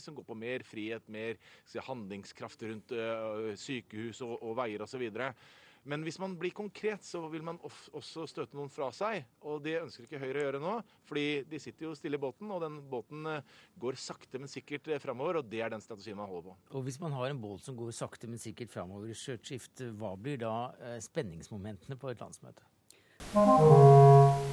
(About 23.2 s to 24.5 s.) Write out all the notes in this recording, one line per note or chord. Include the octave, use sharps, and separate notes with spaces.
G#3
C4
D#3
C#3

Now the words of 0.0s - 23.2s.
som går på mer frihet, mer handlingskraft rundt sykehus og, og veier osv. Men hvis man blir konkret, så vil man også støte noen fra seg. Og det ønsker ikke Høyre å gjøre nå, fordi de sitter jo stille i båten, og den båten går sakte, men sikkert framover, og det er den strategien man holder på. Og hvis man har en båt som går sakte, men sikkert framover i skjørtskift, hva blir da spenningsmomentene på et landsmøte?